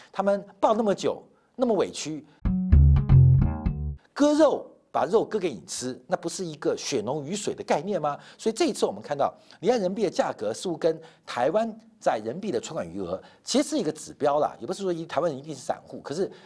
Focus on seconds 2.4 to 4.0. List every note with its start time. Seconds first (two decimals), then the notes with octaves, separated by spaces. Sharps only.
2.45 F#3
2.72 D2 C#3
2.96 G#3
3.09 F2 C3
3.38 D#2 G#3
3.66 D2